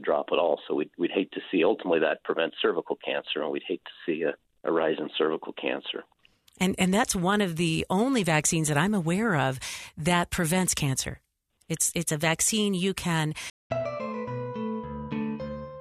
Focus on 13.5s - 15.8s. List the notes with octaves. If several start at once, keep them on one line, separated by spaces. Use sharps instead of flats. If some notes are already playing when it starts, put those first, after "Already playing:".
B2 E5
D5
A3 C5
B4
B2 B4
A3
D2
D3 A3
D2 C5